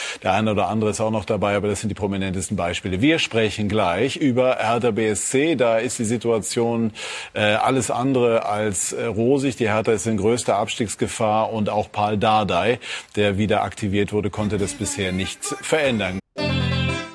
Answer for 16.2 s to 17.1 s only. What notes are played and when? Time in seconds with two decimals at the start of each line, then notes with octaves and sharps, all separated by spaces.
16.37 F2 C3 F3 A3 D4
16.49 C4
16.60 B3
16.71 C4
16.89 E4